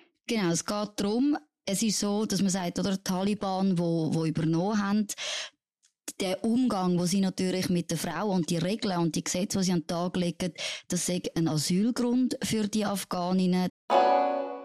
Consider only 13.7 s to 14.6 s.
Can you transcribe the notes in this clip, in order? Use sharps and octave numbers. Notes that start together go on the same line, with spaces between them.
B3 C#4 D4 F#4